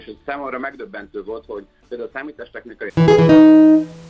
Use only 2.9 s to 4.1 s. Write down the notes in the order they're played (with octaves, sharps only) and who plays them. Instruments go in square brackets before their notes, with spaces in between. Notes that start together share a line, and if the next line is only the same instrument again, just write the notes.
[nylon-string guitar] E3
G#4
E3
D#4